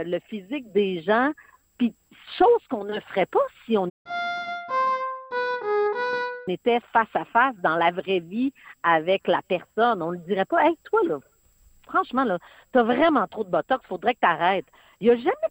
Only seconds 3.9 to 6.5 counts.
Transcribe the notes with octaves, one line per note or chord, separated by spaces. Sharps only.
F5
C5
B4
G#4
B4